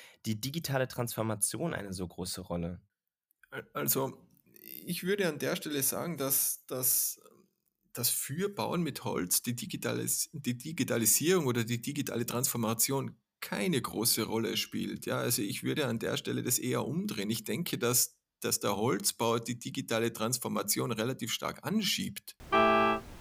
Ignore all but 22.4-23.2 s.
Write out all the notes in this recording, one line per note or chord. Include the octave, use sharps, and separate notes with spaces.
A2 A3 G4 E5 G#5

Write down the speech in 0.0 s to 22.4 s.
die digitale Transformation eine so große Rolle? Also, ich würde an der Stelle sagen, dass, dass das für Bauen mit Holz die, Digitalis die Digitalisierung oder die digitale Transformation keine große Rolle spielt. Ja, also ich würde an der Stelle das eher umdrehen. Ich denke, dass dass der Holzbau die digitale Transformation relativ stark anschiebt.